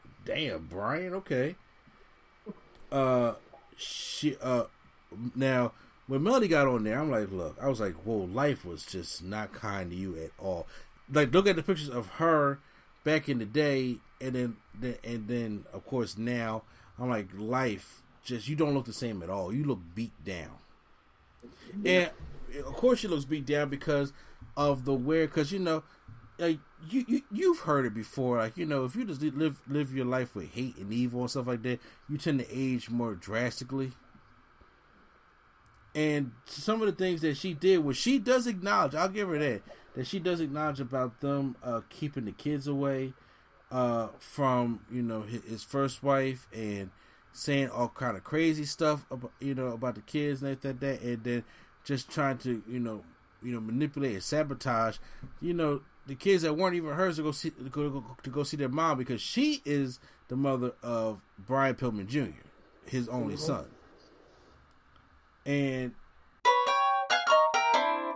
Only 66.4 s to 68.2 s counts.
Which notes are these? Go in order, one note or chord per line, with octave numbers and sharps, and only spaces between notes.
B4 C#5
C#5 G5
F5 G#5 F6 F#6
D#5 A#5 C#6 F6
A#4 E5 G5 A#5
C4 D4 E4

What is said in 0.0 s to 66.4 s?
damn, Brian, okay. Uh, she uh now when Melody got on there, I'm like, look, I was like, whoa, life was just not kind to you at all. Like, look at the pictures of her back in the day, and then, and then of course now, I'm like, life just you don't look the same at all. You look beat down, and of course she looks beat down because of the wear. Because you know, like you, you you've heard it before. Like you know, if you just live live your life with hate and evil and stuff like that, you tend to age more drastically. And some of the things that she did, which she does acknowledge, I'll give her that, that she does acknowledge about them uh, keeping the kids away uh, from you know his, his first wife and saying all kind of crazy stuff about you know about the kids and like that, and then just trying to you know you know manipulate and sabotage you know the kids that weren't even hers to go see to go, to go see their mom because she is the mother of Brian Pillman Jr., his only son and